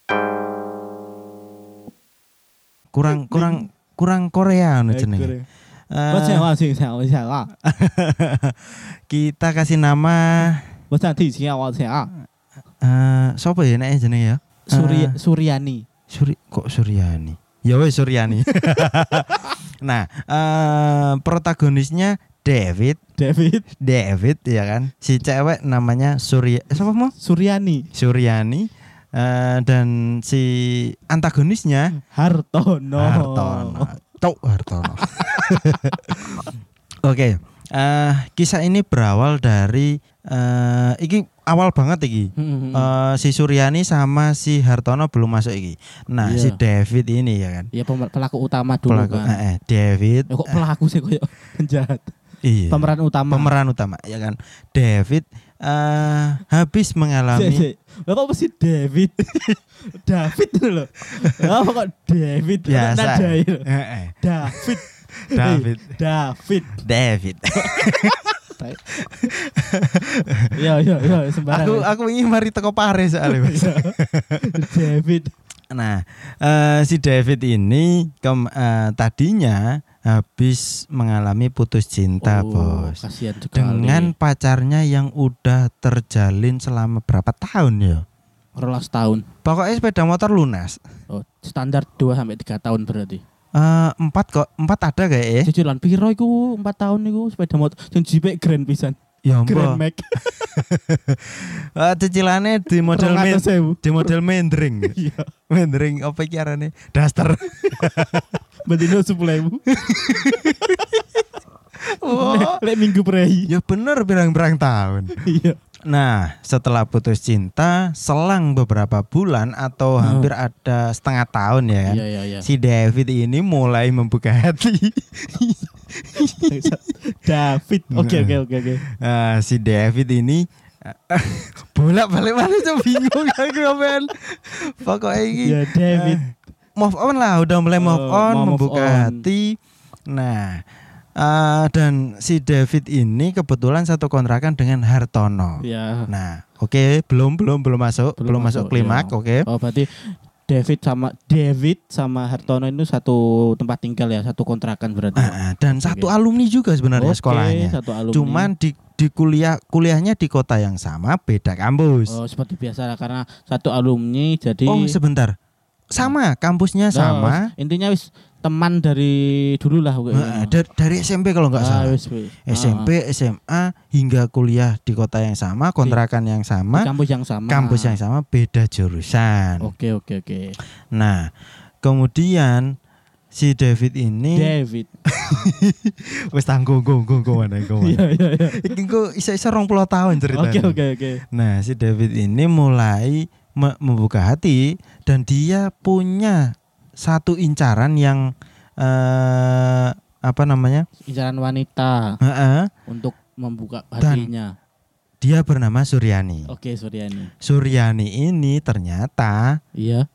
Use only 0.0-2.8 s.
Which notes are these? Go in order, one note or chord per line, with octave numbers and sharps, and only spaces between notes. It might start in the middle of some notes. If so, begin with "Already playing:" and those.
G#2 G3 G5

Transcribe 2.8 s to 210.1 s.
kurang kurang kurang Korea anu eh, nih Uh, kita kasih nama Eh, siapa ya nek jeneng ya? Surya uh, Suryani. Suri kok Suryani? Ya wes Suryani. nah, uh, protagonisnya David. David. David ya kan. Si cewek namanya Suri. siapa mau? Suryani. Suryani. Uh, dan si antagonisnya hmm, Hartono. Hartono. Tuh Hartono. Oke. Okay. Uh, kisah ini berawal dari uh, iki awal banget iki. Hmm, hmm. Eh, si Suryani sama si Hartono belum masuk iki. Nah, Iya. si David ini ya kan. Ya pem- pelaku utama dulu Pelaku, kan. eh, eh, David. Ya kok pelaku sih koyo penjahat. Iya. pemeran utama. pemeran utama ya kan David eh habis mengalami. Lah kok mesti David? David loh. Apa kok David? biasa Nadai. Eh, eh. David. David Eh, David. David Iya iya iya sembarang. aku aku ingin mari teko pare soalnya. Iya. David. nah eh, si David ini kem, eh, tadinya habis mengalami putus cinta Oh, bos dengan pacarnya yang udah terjalin selama berapa tahun ya rolas tahun. pokoknya sepeda motor lunas Oh, standar 2 sampai 3 tahun berarti. Eh, empat kok empat ada kayak ya Cicilan piro iku 4 tahun niku sepeda motor sing jipe grand pisan. ya Grand ampun Max. Eh, cicilannya di model main 200.000. di model mendring Iya. mendring apa iki arane daster Bendino 10.000. Wah. Lek minggu prei. ya bener berang-berang tahun Iya. Nah, setelah putus cinta, selang beberapa bulan atau Hmm. hampir ada setengah tahun ya kan, Iya iya iya. si David ini mulai membuka hati. David. Oke oke oke oke. Nah, si David ini bolak balik mana tuh bingung aku men. Pokoknya ini Ya David. move on lah, udah mulai move Oh, on, move membuka on. hati. Nah, eh, dan si David ini kebetulan satu kontrakan dengan Hartono. Ya. Nah, oke, belum belum belum masuk, belum, Belum masuk, masuk, klimak, ya. oke. Oh berarti David sama David sama Hartono itu satu tempat tinggal ya, satu kontrakan berarti. Ah, dan satu alumni juga sebenarnya Oke, sekolahnya. Satu alumni. Cuman di di kuliah kuliahnya di kota yang sama, beda kampus. oh seperti biasa lah karena satu alumni jadi Oh, sebentar. Sama, kampusnya Nah, sama. intinya wis teman dari dulu lah. Nah, dari, dari SMP kalau nggak Ah, salah. wis, wis. SMP, SMA hingga kuliah di kota yang sama, kontrakan yang Ah, di sama, kampus yang sama. kampus yang sama, beda jurusan. Oke oke oke. Nah, kemudian si David ini David. wis tanggung gong gong gong mana Iya iya iya. Iki engko isa-isa 20 tahun ceritanya. Oke oke oke. Nah, si David ini mulai membuka hati dan dia punya satu incaran yang eh apa namanya? Incaran wanita Heeh, untuk membuka Dan- hatinya. dia bernama Suryani. Oke Suryani. Suryani ini ternyata Iya.